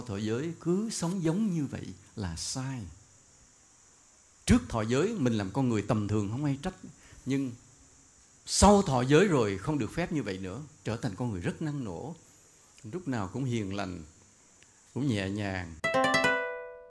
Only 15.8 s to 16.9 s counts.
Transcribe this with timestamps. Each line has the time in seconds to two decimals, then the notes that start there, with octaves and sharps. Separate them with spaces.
15.84 E5
15.94 C4
16.04 D5
16.14 E5
16.24 B4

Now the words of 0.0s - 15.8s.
thọ giới cứ sống giống như vậy là sai. Trước thọ giới, mình làm con người tầm thường không ai trách, nhưng sau thọ giới rồi không được phép như vậy nữa, trở thành con người rất năng nổ. Lúc nào cũng hiền lành, cũng nhẹ nhàng,